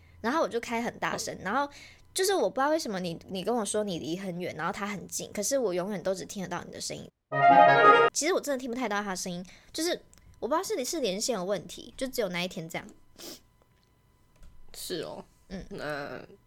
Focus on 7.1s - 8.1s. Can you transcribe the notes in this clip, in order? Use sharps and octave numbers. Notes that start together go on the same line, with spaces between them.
C#3 D#5
F5
F3 C#4
D#5
C#3 C#5
A#4
F3 C#4 G#4
A#4